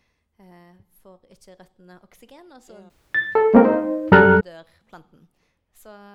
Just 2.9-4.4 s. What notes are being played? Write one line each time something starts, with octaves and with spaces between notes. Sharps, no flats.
A6
A4
G#3 A#3 C4 A#4
D#4 C5
F#2 G3 A4 A#5 F6 F#6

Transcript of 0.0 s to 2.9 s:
eh, får ikke røttene oksygen, og så Ja.